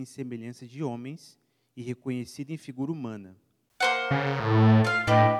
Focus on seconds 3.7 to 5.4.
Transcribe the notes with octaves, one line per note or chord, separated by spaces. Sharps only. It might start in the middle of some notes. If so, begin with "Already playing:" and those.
A#3 C5 F#5
C#3
A2 A4
F4 F5
A2 D4 G4 B4 D#5 G5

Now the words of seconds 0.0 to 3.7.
em semelhança de homens e reconhecido em figura humana.